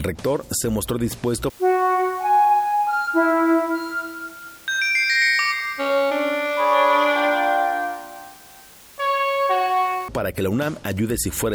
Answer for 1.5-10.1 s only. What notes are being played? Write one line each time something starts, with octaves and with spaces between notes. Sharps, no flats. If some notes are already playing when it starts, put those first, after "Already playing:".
F#4
G#5
G#5
F6
E4
F6
G6
D7
C7
A#6
C#7
D6
C#4
D4
G#4 C#5 B5
A#3 F4 G5
C#5
F#4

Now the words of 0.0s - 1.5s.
rector se mostró dispuesto